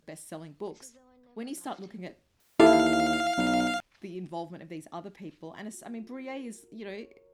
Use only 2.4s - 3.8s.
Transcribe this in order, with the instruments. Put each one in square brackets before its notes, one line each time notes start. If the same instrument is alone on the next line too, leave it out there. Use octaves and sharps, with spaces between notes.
[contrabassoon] D#2 [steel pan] E4 [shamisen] G4 A4 E5 [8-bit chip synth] F5
[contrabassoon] B1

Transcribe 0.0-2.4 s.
best selling books. When you start looking at